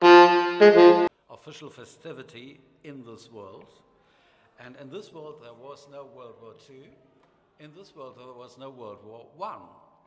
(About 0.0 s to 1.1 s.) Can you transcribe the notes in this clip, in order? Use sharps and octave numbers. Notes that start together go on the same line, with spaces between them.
F3
G#3
F3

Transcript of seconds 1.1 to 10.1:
official festivity in this world. And in this world, there was no World War II. In this world, there was no World War I.